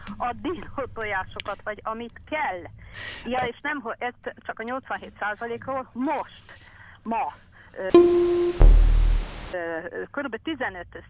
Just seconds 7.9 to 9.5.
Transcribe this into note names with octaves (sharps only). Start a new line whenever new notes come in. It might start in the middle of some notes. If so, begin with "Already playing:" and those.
F4
D#1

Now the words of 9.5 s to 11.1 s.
kb. 15